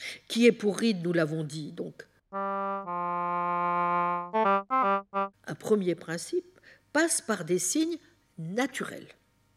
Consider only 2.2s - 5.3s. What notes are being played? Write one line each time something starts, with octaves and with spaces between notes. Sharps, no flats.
G3
F3
A3
G3
C4
G3
G3